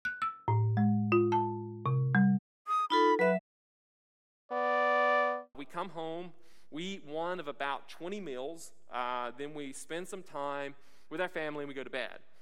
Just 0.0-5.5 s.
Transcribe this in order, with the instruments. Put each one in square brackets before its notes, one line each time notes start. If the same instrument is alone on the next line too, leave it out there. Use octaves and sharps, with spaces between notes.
[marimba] F#6
E6
A2
G#3
F4
A5
C3
G3
[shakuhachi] D#6
[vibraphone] D#4 F4 A4 [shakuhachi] B5
[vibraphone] F#3 E5 [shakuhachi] B4
[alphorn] B3 [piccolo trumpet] D5